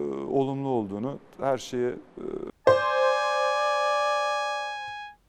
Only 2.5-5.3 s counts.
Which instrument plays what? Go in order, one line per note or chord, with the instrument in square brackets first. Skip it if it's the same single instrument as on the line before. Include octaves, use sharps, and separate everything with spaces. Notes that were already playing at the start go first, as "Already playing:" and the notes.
[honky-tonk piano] C5 [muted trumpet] D5 [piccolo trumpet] G#5